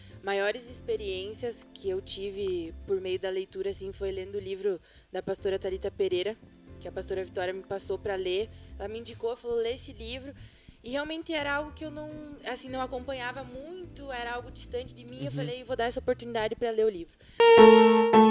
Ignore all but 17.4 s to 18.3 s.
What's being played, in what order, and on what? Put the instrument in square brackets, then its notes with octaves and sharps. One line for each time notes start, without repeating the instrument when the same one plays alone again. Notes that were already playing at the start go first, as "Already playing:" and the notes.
Already playing: [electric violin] A#4
[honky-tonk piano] A3 A4
A3 A4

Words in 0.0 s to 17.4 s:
maiores experiências que eu tive por meio da leitura assim foi lendo o livro da pastora Talita Pereira, que a pastora Vitória me passou pra ler. Ela me indicou, falou: "Lê esse livro". E realmente era algo que eu não, assim, não acompanhava muito, era algo distante de mim. Eu falei, vou dar essa oportunidade para ler o livro.